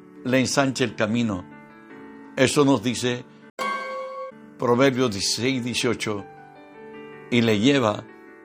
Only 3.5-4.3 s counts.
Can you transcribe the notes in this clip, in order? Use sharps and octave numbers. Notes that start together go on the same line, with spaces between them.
C5 C#6